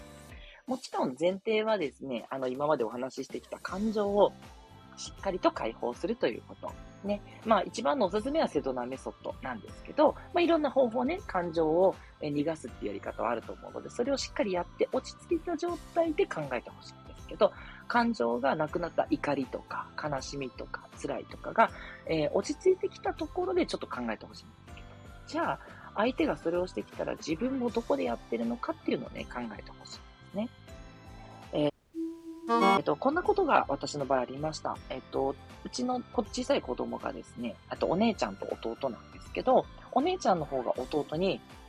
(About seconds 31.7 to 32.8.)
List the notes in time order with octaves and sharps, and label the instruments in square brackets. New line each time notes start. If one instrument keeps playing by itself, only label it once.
[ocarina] E4
[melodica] A#3
G3 C#6